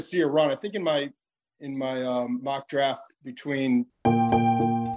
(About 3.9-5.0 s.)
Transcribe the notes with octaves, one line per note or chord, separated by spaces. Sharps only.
A#2 G5
A#2 G5
A#2